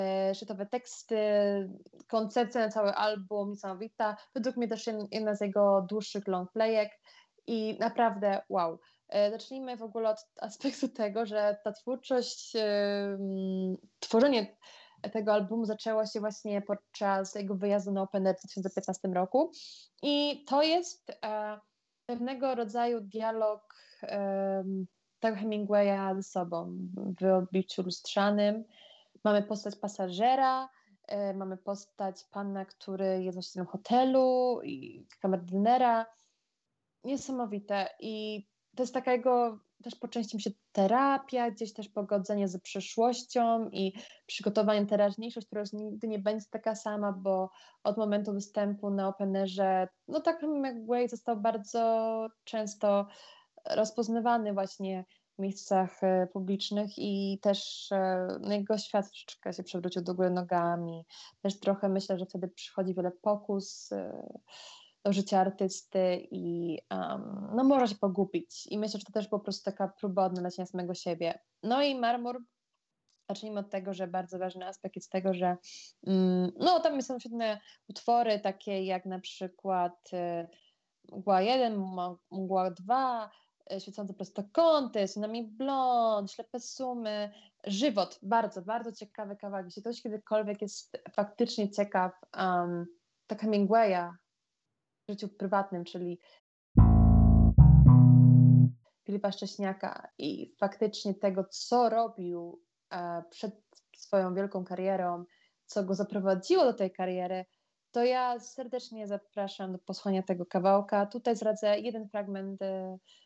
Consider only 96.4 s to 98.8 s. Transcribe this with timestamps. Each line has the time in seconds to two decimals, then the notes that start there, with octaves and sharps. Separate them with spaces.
96.77 A1 E2 A2
97.58 C2 D#3
97.86 B2 D#3 B3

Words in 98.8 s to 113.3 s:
Filipa Szcześniaka i faktycznie tego, co robił e, przed swoją wielką karierą, co go zaprowadziło do tej kariery, to ja serdecznie zapraszam do posłuchania tego kawałka. Tutaj zdradzę jeden fragment e,